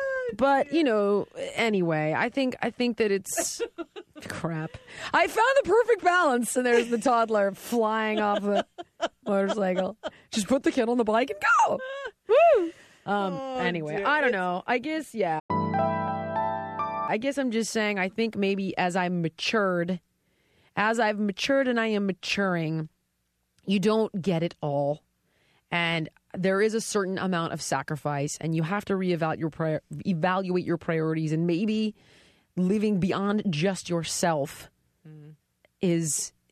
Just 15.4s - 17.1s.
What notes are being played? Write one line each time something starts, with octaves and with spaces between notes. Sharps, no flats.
G2 E3 A3 B5
G5
E5
G5
A5
D6